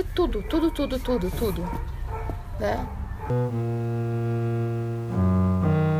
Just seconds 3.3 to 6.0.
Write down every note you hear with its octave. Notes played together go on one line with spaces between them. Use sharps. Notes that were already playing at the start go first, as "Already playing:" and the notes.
Already playing: B2
A#2
F#2
D#3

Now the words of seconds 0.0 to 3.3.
tudo, tudo, tudo, tudo, tudo. Né?